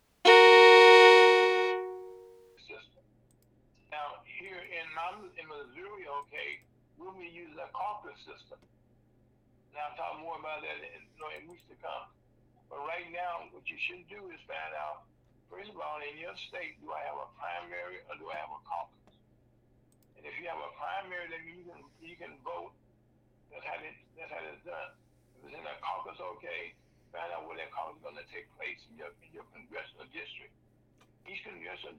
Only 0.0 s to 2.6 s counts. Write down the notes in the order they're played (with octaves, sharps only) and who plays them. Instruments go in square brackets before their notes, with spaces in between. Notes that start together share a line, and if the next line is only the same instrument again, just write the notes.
[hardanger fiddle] F#4 A#4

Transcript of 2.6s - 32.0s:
system. Now, here in in Missouri, okay, we'll be using a caucus system. Now, I'll talk more about that in, you know, in weeks to come. But right now, what you should do is find out, first of all, in your state, do I have a primary or do I have a caucus? And if you have a primary, then you can you can vote. That's how it, that's how it's done. If it's in a caucus, okay, find out where that caucus is going to take place in your in your congressional district. Each congressional